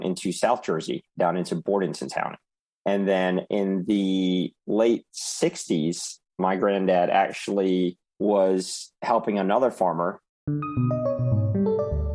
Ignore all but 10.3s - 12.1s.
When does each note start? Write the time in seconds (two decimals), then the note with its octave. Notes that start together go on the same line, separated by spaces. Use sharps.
10.48 D3
10.62 D#6
10.77 B2
10.91 D#5
11.05 C#5
11.19 B2
11.32 G#2
11.55 G3
11.66 A4
11.79 D5
11.91 D2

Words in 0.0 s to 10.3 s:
into South Jersey, down into Bordentown town. And then in the late 60s, my granddad actually was helping another farmer